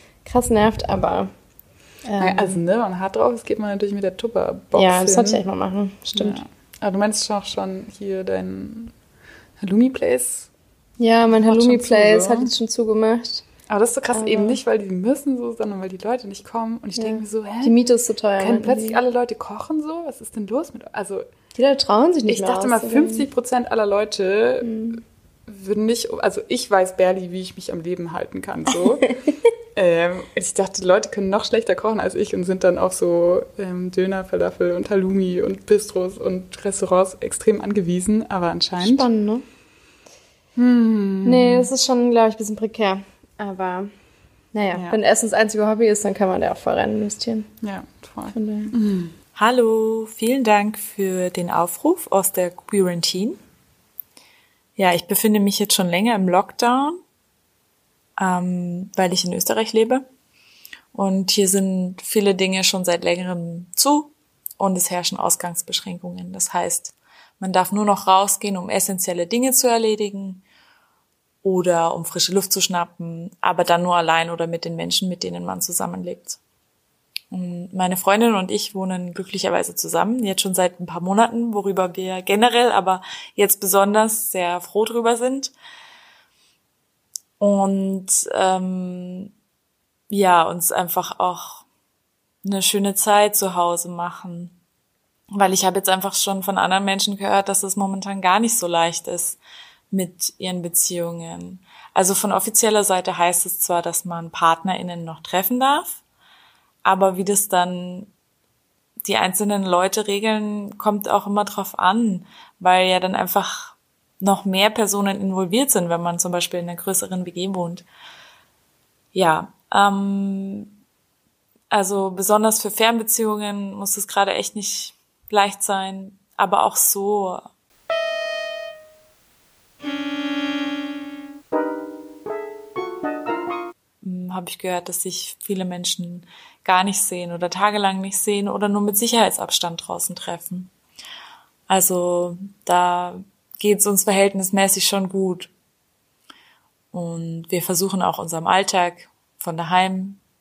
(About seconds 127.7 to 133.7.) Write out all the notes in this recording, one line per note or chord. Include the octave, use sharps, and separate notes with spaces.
D#5 E5
C#4 D4
D4 D#4 G4 A#4 B4 D#5
G#4 A4 E5
F4 F#4 A4 C#6
D4 D#5 F#5 A5
E4 F4 A#4 F5 A#5 E6
F4 A#5 C6 C#6 D#6